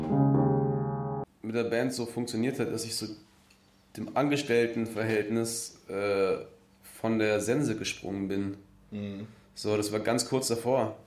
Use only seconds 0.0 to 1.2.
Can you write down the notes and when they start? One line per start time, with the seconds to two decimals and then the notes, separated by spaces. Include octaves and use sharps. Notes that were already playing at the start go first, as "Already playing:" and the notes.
Already playing: D#2
0.10 C#3 G#3
0.34 D#2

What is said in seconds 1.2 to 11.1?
mit der Band so funktioniert hat, dass ich so dem Angestelltenverhältnis äh, von der Sense gesprungen bin. So, das war ganz kurz davor.